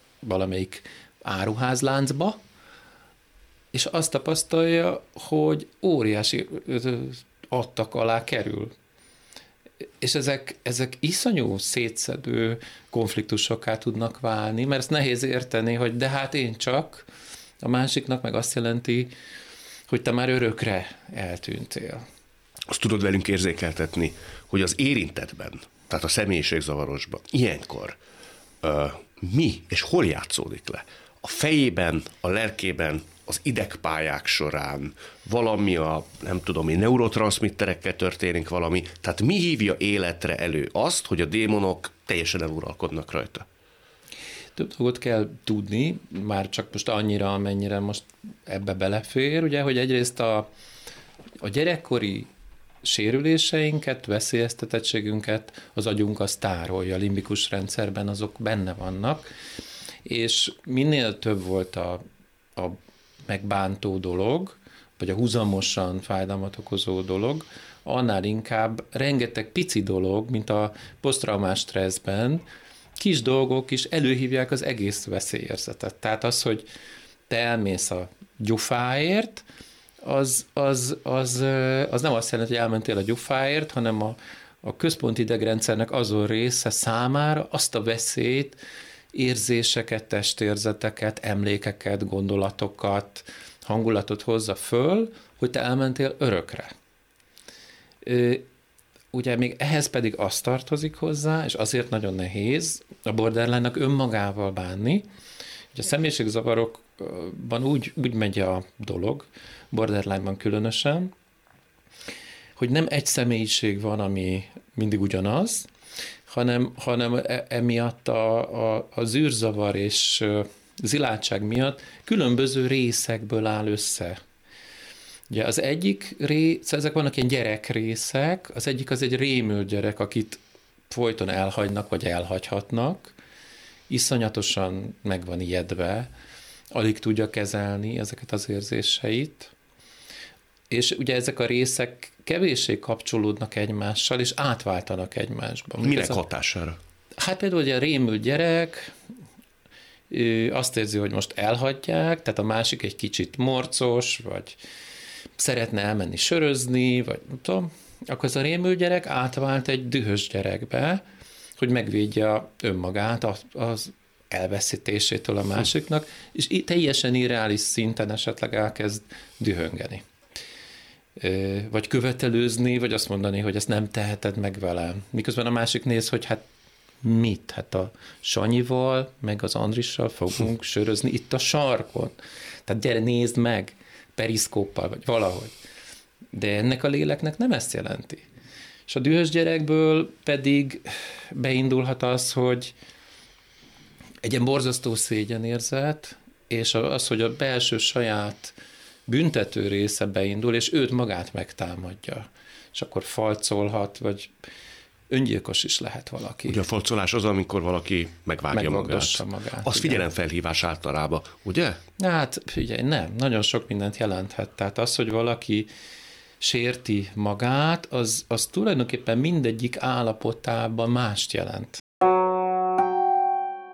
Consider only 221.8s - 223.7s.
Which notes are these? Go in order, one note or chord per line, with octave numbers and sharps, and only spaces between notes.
F#3
G5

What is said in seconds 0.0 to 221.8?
valamelyik áruházláncba, és azt tapasztalja, hogy óriási adtak alá kerül. És ezek, ezek iszonyú szétszedő konfliktusokká tudnak válni, mert ezt nehéz érteni, hogy de hát én csak, a másiknak meg azt jelenti, hogy te már örökre eltűntél. Azt tudod velünk érzékeltetni, hogy az érintetben, tehát a személyiségzavarosban, ilyenkor uh, mi és hol játszódik le? A fejében, a lelkében, az idegpályák során, valami a, nem tudom én, neurotranszmitterekkel történik valami, tehát mi hívja életre elő azt, hogy a démonok teljesen eluralkodnak rajta? Több dolgot kell tudni, már csak most annyira, amennyire most ebbe belefér, ugye, hogy egyrészt a, a gyerekkori sérüléseinket, veszélyeztetettségünket az agyunk az tárolja, a limbikus rendszerben azok benne vannak, és minél több volt a, a megbántó dolog, vagy a húzamosan fájdalmat okozó dolog, annál inkább rengeteg pici dolog, mint a posztraumás stresszben, kis dolgok is előhívják az egész veszélyérzetet. Tehát az, hogy te elmész a gyufáért, az, az, az, az nem azt jelenti, hogy elmentél a gyufáért, hanem a, a központi idegrendszernek azon része számára azt a veszélyt, érzéseket, testérzeteket, emlékeket, gondolatokat, hangulatot hozza föl, hogy te elmentél örökre. Ugye még ehhez pedig az tartozik hozzá, és azért nagyon nehéz a borderline-nak önmagával bánni, hogy a személyiségzavarokban úgy, úgy megy a dolog, borderline-ban különösen, hogy nem egy személyiség van, ami mindig ugyanaz, hanem, hanem e, emiatt a, a, a zűrzavar és zilátság miatt különböző részekből áll össze Ugye az egyik rész, ezek vannak ilyen gyerek részek, az egyik az egy rémült gyerek, akit folyton elhagynak, vagy elhagyhatnak, iszonyatosan meg van ijedve, alig tudja kezelni ezeket az érzéseit, és ugye ezek a részek kevéssé kapcsolódnak egymással, és átváltanak egymásba. Minek a, hatására? Hát például ugye a rémült gyerek ő azt érzi, hogy most elhagyják, tehát a másik egy kicsit morcos, vagy szeretne elmenni sörözni, vagy nem tudom, akkor ez a rémült gyerek átvált egy dühös gyerekbe, hogy megvédje önmagát az elveszítésétől a másiknak, és teljesen irreális szinten esetleg elkezd dühöngeni. Vagy követelőzni, vagy azt mondani, hogy ezt nem teheted meg velem. Miközben a másik néz, hogy hát mit? Hát a Sanyival, meg az Andrissal fogunk sörözni itt a sarkon. Tehát gyere, nézd meg periszkóppal, vagy valahogy. De ennek a léleknek nem ezt jelenti. És a dühös gyerekből pedig beindulhat az, hogy egy ilyen borzasztó szégyenérzet, és az, hogy a belső saját büntető része beindul, és őt magát megtámadja. És akkor falcolhat, vagy öngyilkos is lehet valaki. Ugye a falcolás az, amikor valaki megvágja magát. magát. Az figyelemfelhívás általában, ugye? Hát figyelj, nem. Nagyon sok mindent jelenthet. Tehát az, hogy valaki sérti magát, az, az tulajdonképpen mindegyik állapotában mást jelent.